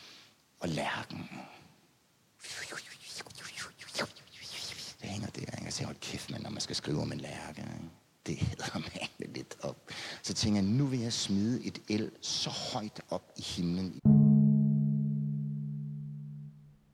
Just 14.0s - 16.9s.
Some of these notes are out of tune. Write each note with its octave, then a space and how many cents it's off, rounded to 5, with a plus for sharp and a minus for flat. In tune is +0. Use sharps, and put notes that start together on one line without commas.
D3 +0 G#3 +30